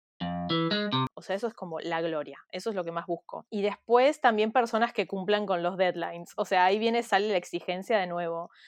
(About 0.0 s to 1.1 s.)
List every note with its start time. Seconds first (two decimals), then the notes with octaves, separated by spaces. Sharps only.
0.21 F2
0.50 E3
0.71 G#3
0.93 C3